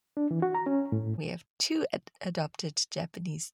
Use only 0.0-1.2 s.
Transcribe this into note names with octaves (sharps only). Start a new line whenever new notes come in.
D4
E3
F#4
A#5
C#4
A2